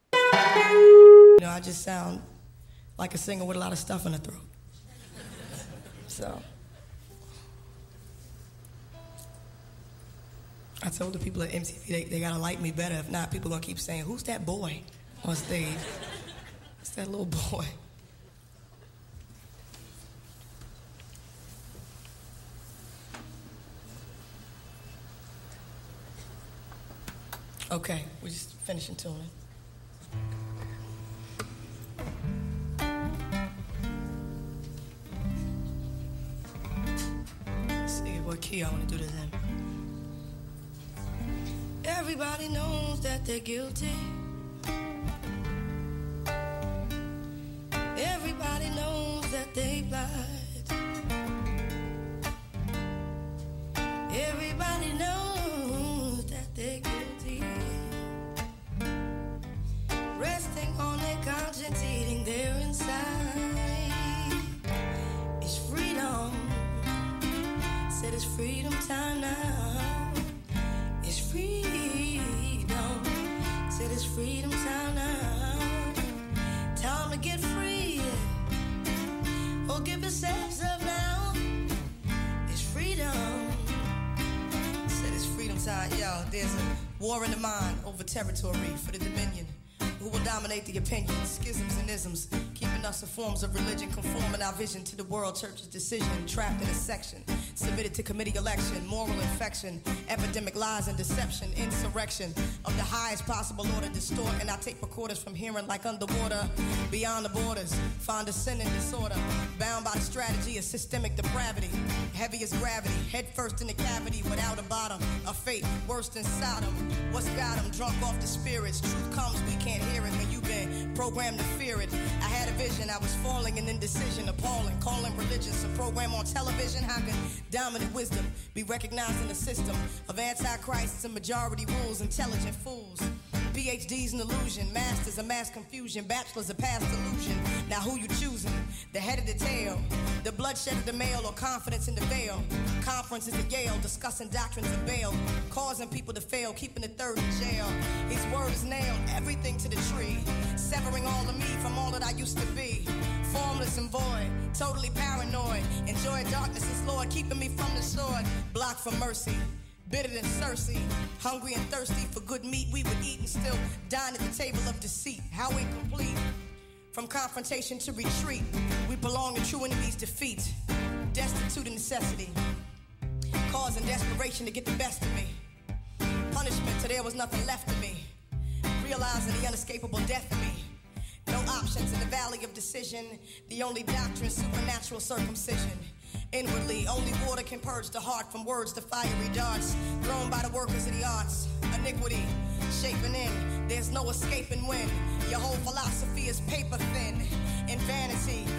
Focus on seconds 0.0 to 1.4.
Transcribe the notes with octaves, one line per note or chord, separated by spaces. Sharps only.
B4
F#3
G#4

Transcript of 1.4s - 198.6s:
know, I just sound like a singer with a lot of stuff in the throat. So. I told the people at MTV they, they gotta like me better. If not, people gonna keep saying, "Who's that boy on stage?" it's that little boy. Okay, we're just finishing tuning. What key I want to do to them. Everybody knows that they're guilty. Everybody knows that they lied. Everybody knows that they're guilty. Resting on their conscience, eating their freedom time now. It's freedom. Said it's freedom time now. Time to get free. Oh, give yourselves up now. It's freedom. Said it's freedom time. Yo, there's a war in the mind over territory for the dominion. Who will dominate the opinions, schisms, and isms, keeping us in forms of religion, conforming our vision to the world church's decision, trapped in a section, submitted to committee election, moral infection, epidemic lies and deception, insurrection of the highest possible order, distort, and I take recorders from hearing like underwater, beyond the borders, find a sin and disorder, bound by the strategy of systemic depravity, heavy as gravity, head first in the cavity without a bottom, a fate worse than Sodom. What's got 'em drunk off the spirits? Truth comes, we can't hear it when you've been programmed to fear it. I had a vision, I was falling in indecision, appalling, calling religious a program on television. How can dominant wisdom be recognized in the system of antichrists and majority rules, intelligent fools? PhD's an illusion, masters a mass confusion, bachelors a past illusion. Now who you choosing? The head of the tail, the bloodshed of the male, or confidence in the veil? Conferences at Yale, discussing doctrines of bail, causing people to fail, keeping the third in jail. His word is nailed, everything to the tree, severing all of me from all that I used to be. Formless and void, totally paranoid. Enjoy darkness as Lord, keeping me from the sword. Blocked from mercy. Bitter than Cersei, hungry and thirsty for good meat, we would eat and still dine at the table of deceit. How incomplete. From confrontation to retreat, we belong to true enemies' defeat. Destitute of necessity, causing desperation to get the best of me. Punishment till there was nothing left of me. Realizing the unescapable death of me. No options in the valley of decision. The only doctrine, supernatural circumcision. Inwardly, only water can purge the heart from words to fiery darts thrown by the workers of the arts. Iniquity, shaping in, there's no escaping when your whole philosophy is paper thin. In vanity,